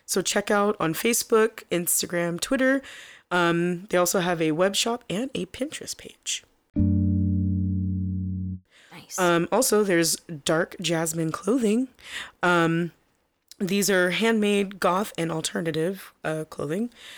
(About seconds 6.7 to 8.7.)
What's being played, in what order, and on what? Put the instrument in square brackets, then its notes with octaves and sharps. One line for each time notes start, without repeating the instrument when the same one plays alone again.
[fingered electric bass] F#2 A3 D4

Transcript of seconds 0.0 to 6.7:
So check out on Facebook, Instagram, Twitter. Um, they also have a web shop and a Pinterest page.